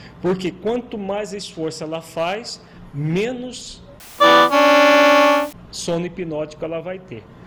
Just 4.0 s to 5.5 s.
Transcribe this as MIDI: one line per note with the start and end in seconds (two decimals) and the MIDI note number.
4.21 4.43 52
4.21 4.43 59
4.21 4.43 74
4.52 5.43 61
4.52 5.43 62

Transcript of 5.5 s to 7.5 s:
sono hipnótico ela vai ter.